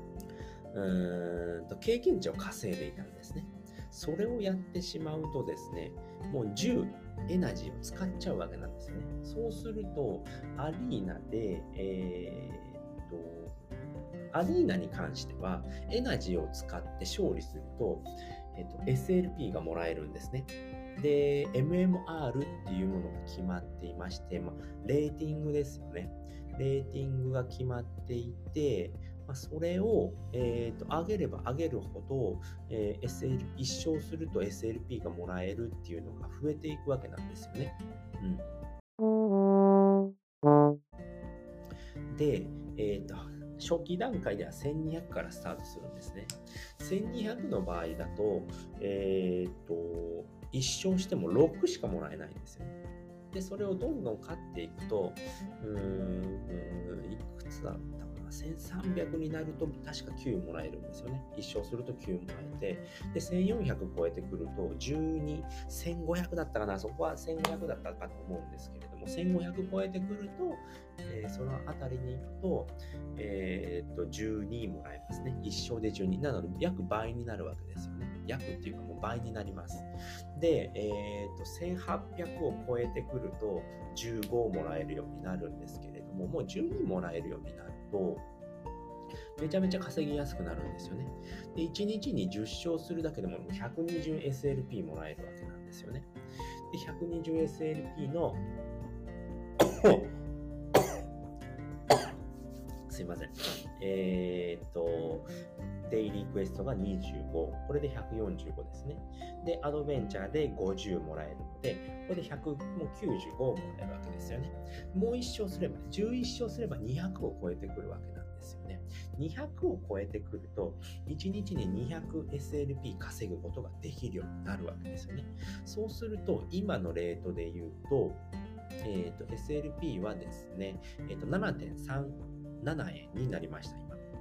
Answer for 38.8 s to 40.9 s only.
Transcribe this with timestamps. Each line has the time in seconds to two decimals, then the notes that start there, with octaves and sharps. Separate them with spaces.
39.00 A3
39.28 G3
40.44 D3